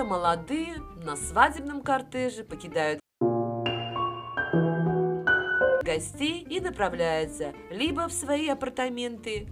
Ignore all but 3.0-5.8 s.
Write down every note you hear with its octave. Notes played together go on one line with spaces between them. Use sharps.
A#2
F7
C#6
G6
E3
F#4
F#6
C5